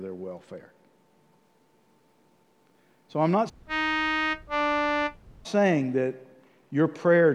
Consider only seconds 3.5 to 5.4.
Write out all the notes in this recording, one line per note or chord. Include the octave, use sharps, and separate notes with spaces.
D#4
D4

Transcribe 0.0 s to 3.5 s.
their welfare. So I'm not